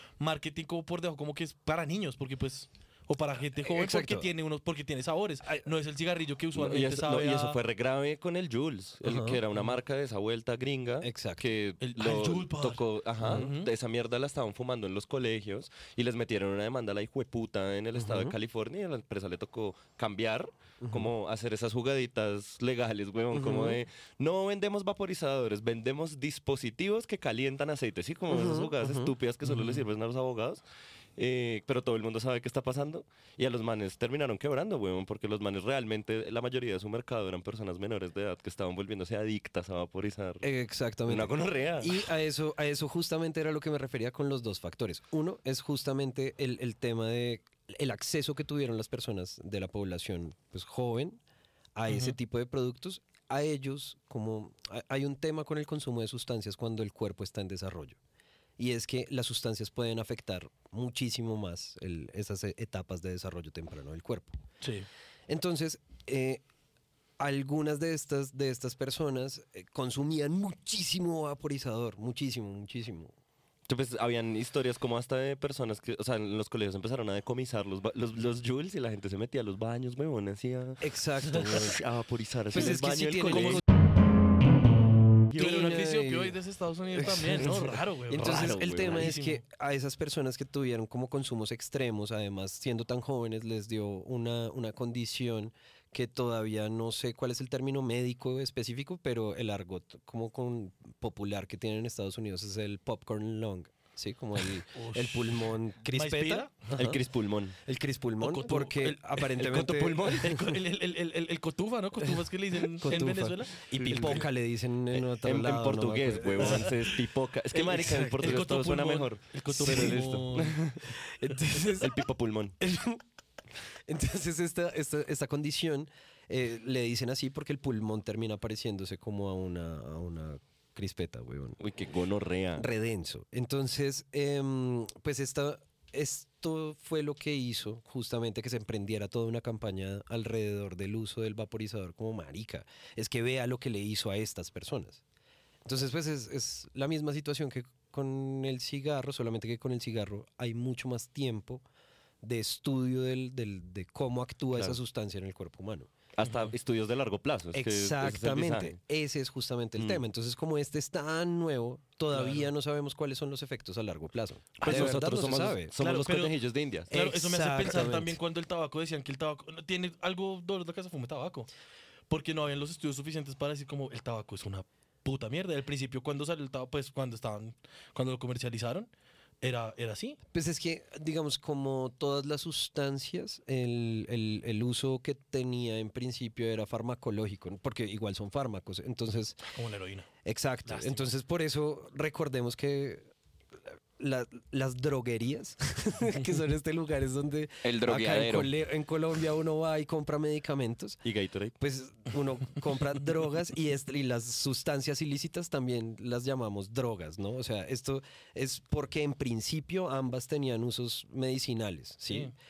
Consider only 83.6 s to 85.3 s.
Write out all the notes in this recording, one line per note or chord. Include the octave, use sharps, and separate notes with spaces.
F#2 D#3 G#3
F2 G3 G#3
C3 E3 B3 D4
A2